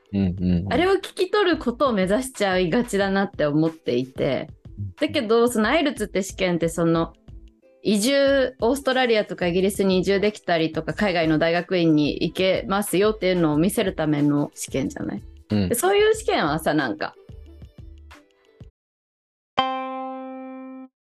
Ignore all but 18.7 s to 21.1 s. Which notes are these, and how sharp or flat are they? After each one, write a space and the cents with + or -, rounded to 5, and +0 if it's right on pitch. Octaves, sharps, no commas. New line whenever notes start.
C4 +0 G5 +5 C6 +0